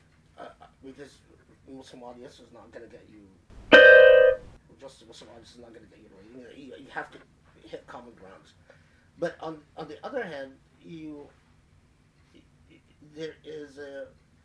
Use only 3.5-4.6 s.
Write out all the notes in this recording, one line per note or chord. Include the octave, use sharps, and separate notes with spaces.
B4 C5 D5 D#5 G6